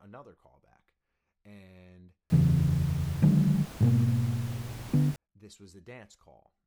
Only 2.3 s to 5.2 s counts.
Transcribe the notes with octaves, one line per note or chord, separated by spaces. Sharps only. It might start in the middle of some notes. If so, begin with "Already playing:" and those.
F#1 E2 C#3 E3
D3 D#3 F#3 G#3
G#2 B2 A#3
D3 B3